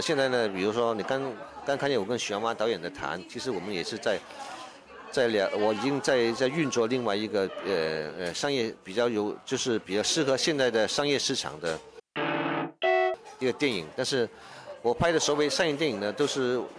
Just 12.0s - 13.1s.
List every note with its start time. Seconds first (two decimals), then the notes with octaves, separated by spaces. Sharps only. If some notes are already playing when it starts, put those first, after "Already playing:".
12.17 D3 E3
12.83 F#4 E5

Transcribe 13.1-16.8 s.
一个电影，但是。我拍的所谓商业电影呢，都是